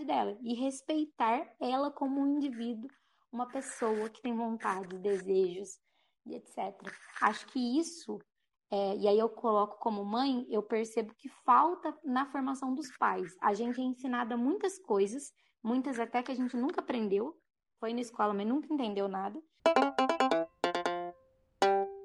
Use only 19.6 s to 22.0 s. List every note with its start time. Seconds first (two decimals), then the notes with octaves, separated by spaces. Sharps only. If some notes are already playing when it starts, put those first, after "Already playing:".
19.66 E4
19.76 C4
19.82 C#4
19.98 C4
20.09 E4
20.20 C4
20.31 E3
20.64 F3
20.75 F3
20.86 F3
21.62 G3